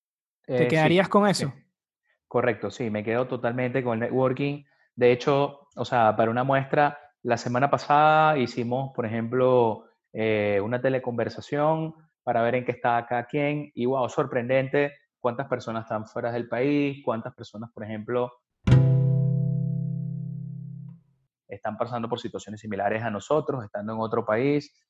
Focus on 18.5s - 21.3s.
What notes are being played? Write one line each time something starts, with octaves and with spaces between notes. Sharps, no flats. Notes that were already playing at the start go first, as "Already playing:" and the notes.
C3 E3